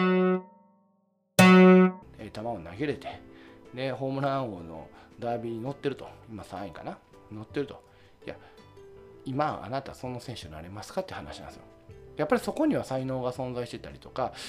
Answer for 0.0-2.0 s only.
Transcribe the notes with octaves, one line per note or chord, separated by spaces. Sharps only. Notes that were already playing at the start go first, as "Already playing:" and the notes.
Already playing: F#3
F#3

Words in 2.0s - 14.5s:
えー、球を投げれてでホームラン王のダービーに乗ってると。今3位かな。乗ってると。いや今あなたその選手になれますかって話なんですよ。やっぱりそこには才能が存在してたりとか